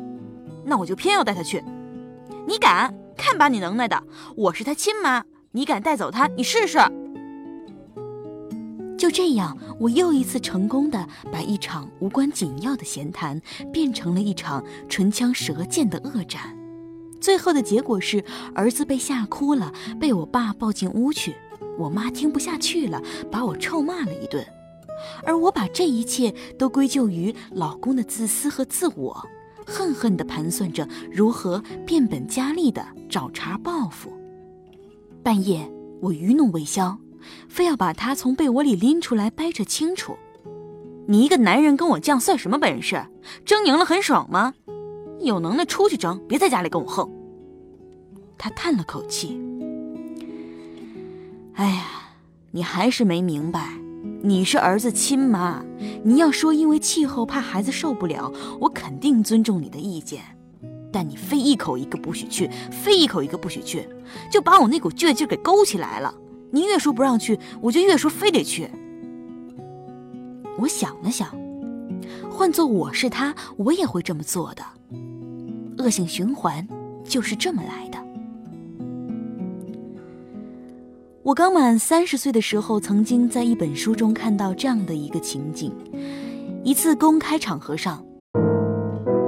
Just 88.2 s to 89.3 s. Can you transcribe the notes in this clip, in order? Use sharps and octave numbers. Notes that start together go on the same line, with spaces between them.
G#2 E3 A3 D4 A#4
B2 G3 B3 E4 B4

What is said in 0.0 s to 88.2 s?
那我就偏要带他去。你敢？看把你能耐的！我是他亲妈，你敢带走他？你试试。”这样，我又一次成功的把一场无关紧要的闲谈变成了一场唇枪舌剑的恶战。最后的结果是，儿子被吓哭了，被我爸抱进屋去。我妈听不下去了，把我臭骂了一顿。而我把这一切都归咎于老公的自私和自我，恨恨地盘算着如何变本加厉地找茬报复。半夜，我余怒未消。非要把他从被窝里拎出来掰扯清楚，你一个男人跟我犟算什么本事？争赢了很爽吗？有能耐出去争，别在家里跟我横。他叹了口气：“哎呀，你还是没明白，你是儿子亲妈，你要说因为气候怕孩子受不了，我肯定尊重你的意见。但你非一口一个不许去，非一口一个不许去，就把我那股倔劲给勾起来了。你越说不让去，我就越说非得去。我想了想，换做我是他，我也会这么做的。恶性循环就是这么来的。我刚满三十岁的时候，曾经在一本书中看到这样的一个情景：一次公开场合上，